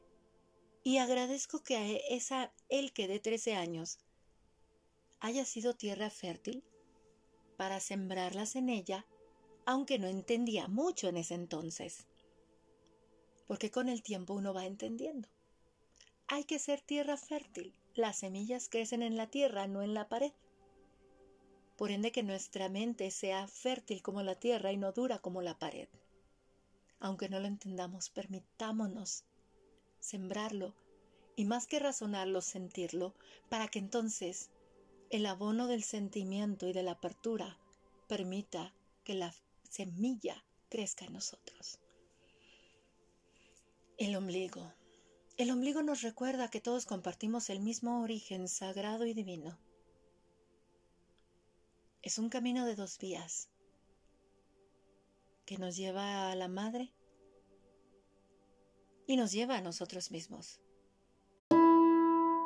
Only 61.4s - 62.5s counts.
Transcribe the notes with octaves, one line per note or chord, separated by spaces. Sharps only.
E4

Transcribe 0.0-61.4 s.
Y agradezco que esa, él que de 13 años haya sido tierra fértil para sembrarlas en ella, aunque no entendía mucho en ese entonces. Porque con el tiempo uno va entendiendo. Hay que ser tierra fértil. Las semillas crecen en la tierra, no en la pared. Por ende que nuestra mente sea fértil como la tierra y no dura como la pared. Aunque no lo entendamos, permitámonos sembrarlo y más que razonarlo, sentirlo, para que entonces el abono del sentimiento y de la apertura permita que la semilla crezca en nosotros. El ombligo. El ombligo nos recuerda que todos compartimos el mismo origen sagrado y divino. Es un camino de dos vías que nos lleva a la madre y nos lleva a nosotros mismos.